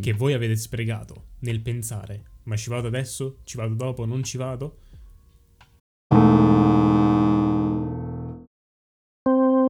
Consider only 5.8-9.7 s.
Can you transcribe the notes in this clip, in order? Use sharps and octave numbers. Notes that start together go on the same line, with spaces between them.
E1 G#2 A3
C4